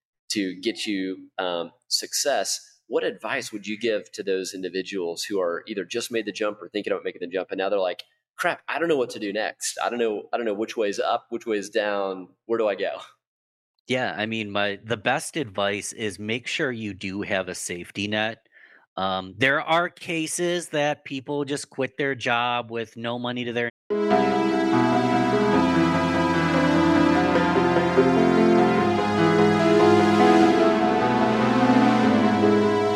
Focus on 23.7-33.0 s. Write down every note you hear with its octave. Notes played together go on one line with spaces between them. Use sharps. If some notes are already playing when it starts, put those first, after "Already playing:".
G#3 E4
C2
C2
C2
B2
C2
C2
G#3
F2 E4
E3
F2
F2
E3 D4
C4
F2 E4
F2
C2 F4
F3
C3
F3
C3
A3
A3
C2
G#2 G#4
G#2
E3 G#4
G#2
E4 F4
G#2
G#2 E4
B3
C2 A3
E4
C2 B3
B2
C2 C4
B2
B2 D4
B3
G#2 E4
G#2
G#3
G#3